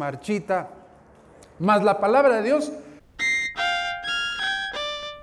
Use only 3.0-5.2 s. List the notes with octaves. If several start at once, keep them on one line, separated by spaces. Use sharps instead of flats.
A#6 C7
F5 G5
F6 G#6
G5 G#6
D5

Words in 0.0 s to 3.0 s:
marchita. Más la palabra de Dios